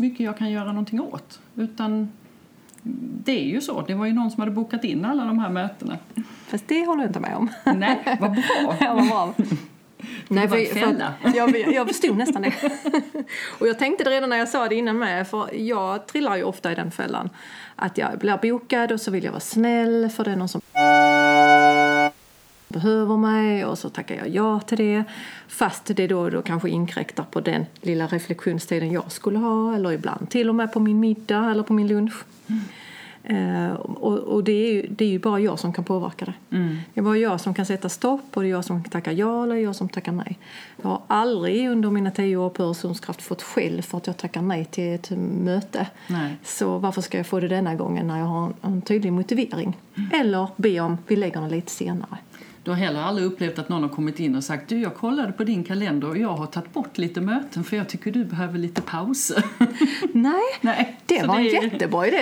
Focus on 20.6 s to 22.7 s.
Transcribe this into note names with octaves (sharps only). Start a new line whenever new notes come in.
D3 F#5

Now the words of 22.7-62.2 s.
behöver mig och så tackar jag ja till det. Fast det då, då kanske inkräktar på den lilla reflektionstiden jag skulle ha eller ibland till och med på min middag eller på min lunch. Mm. Uh, och, och det, är ju, det är ju bara jag som kan påverka det. Mm. Det är bara jag som kan sätta stopp och det är jag som tackar ja eller jag som tackar nej. Jag har aldrig under mina tio år på Öresundskraft fått skäll för att jag tackar nej till ett möte. Nej. Så varför ska jag få det denna gången när jag har en, en tydlig motivering? Mm. Eller be om vi lägger den lite senare. Du har heller aldrig upplevt att någon har kommit in och sagt du jag kollade på din kalender och jag har tagit bort lite möten för jag tycker du behöver lite pauser. Nej, Nej det var det en jättebra idé.